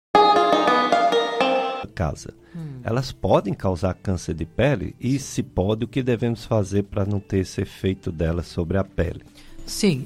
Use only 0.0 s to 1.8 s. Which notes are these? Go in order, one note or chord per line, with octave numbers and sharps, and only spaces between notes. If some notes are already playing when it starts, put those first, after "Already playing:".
G#4
F4
D#4
B3
F5
A#4
C4